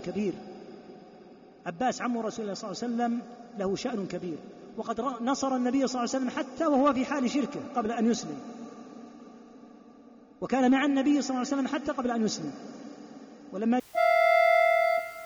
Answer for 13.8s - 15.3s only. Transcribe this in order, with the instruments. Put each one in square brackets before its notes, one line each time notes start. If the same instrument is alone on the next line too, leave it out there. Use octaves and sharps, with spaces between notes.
[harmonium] E5 F5